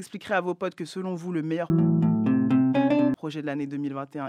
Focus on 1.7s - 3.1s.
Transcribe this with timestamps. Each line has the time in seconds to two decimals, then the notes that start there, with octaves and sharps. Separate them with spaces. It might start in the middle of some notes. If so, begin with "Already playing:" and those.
Already playing: E3 F#3
1.78 A2
2.02 A2
2.26 C3
2.51 C3
2.74 C3 C#4
2.90 D4
2.99 C3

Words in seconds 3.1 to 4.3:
projet de l'année 2021